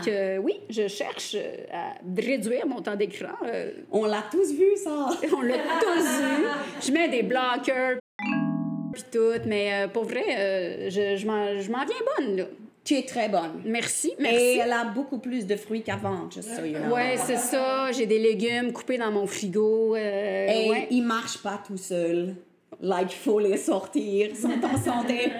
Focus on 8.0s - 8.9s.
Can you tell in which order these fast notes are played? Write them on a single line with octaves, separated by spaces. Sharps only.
G#3 B3 D4 C#4 E3